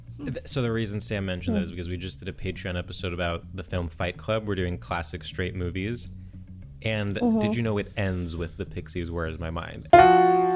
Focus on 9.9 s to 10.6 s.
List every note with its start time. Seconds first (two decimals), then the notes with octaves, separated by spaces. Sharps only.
9.93 F4
9.98 F3 F#4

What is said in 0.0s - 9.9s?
Th- So the reason Sam mentioned that is because we just did a Patreon episode about the film Fight Club. We're doing classic straight movies. And uh-huh. did you know it ends with the Pixies Where Is My Mind?